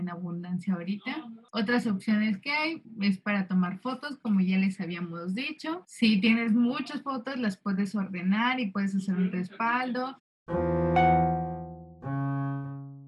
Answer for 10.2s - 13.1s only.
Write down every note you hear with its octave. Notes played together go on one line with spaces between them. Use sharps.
E2 F3
F#5
C#3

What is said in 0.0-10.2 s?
en abundancia ahorita. Otras opciones que hay es para tomar fotos, como ya les habíamos dicho. Si tienes muchas fotos, las puedes ordenar y puedes hacer un respaldo,